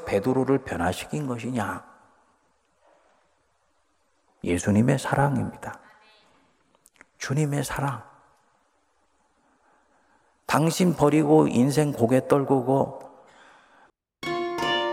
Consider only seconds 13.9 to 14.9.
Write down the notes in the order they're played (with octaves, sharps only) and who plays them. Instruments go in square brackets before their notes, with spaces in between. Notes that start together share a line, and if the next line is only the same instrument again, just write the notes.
[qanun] F4 C#6
[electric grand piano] F4 [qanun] A#4 D5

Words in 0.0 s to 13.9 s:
베드로를 변화시킨 것이냐? 예수님의 사랑입니다. 주님의 사랑. 당신 버리고 인생 고개 떨구고